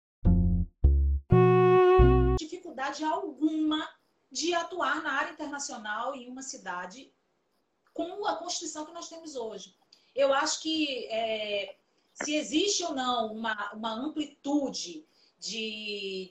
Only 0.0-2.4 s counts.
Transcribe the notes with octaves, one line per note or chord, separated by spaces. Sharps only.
D1 F2 F3
C#2
B2 F3 F#4
A#1 B2 C4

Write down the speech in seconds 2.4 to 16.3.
dificuldade alguma de atuar na área internacional em uma cidade com a Constituição que nós temos hoje. Eu acho que é, se existe ou não uma, uma amplitude de,